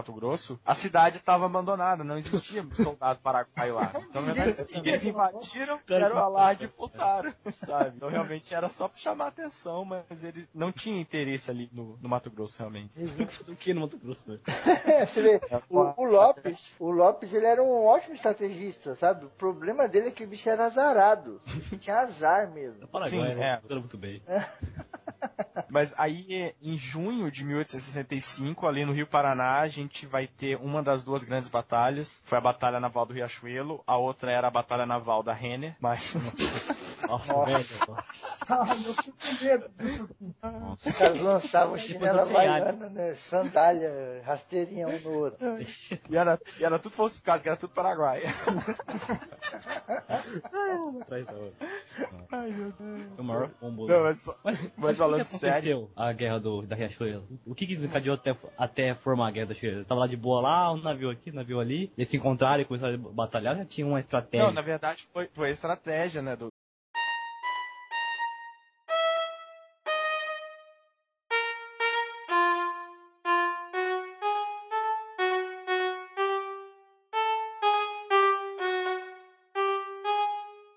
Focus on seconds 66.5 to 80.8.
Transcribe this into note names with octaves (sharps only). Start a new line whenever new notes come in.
A#5
B5
A#5
E5
D#5
A#4
A#4
F4
F4
F#4
G#4
A4
F#4
F#4
G4
A4
G#4
G4
F#4
G4
G#4